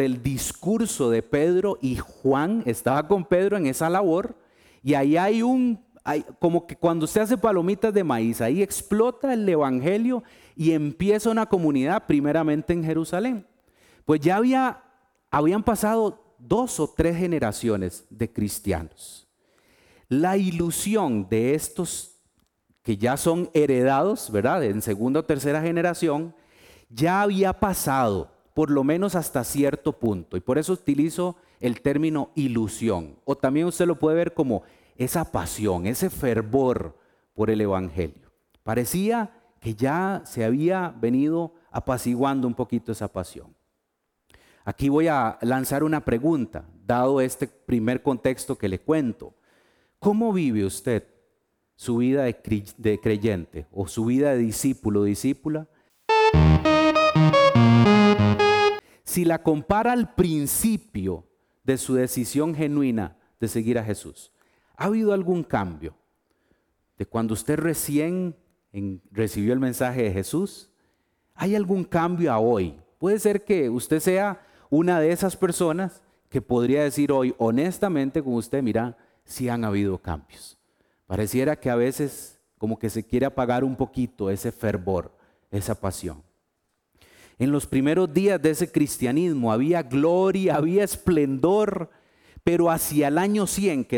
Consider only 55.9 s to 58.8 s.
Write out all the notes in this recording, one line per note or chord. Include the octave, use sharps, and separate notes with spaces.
A4
D#2
D#4
D#5
D#3
C#5
A#2
G#3
G#2
G#4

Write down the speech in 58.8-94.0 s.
si la compara al principio de su decisión genuina de seguir a Jesús, ¿ha habido algún cambio? De cuando usted recién recibió el mensaje de Jesús, ¿hay algún cambio a hoy? Puede ser que usted sea una de esas personas que podría decir hoy honestamente con usted, mira, sí han habido cambios. Pareciera que a veces como que se quiere apagar un poquito ese fervor, esa pasión. En los primeros días de ese cristianismo había gloria, había esplendor, pero hacia el año 100, que